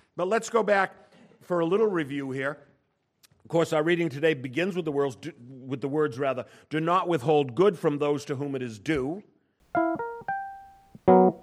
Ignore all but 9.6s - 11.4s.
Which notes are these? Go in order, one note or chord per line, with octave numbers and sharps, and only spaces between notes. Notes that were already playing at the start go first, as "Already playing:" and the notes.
E4 F5
A#4
G5
F#3 B3 A#4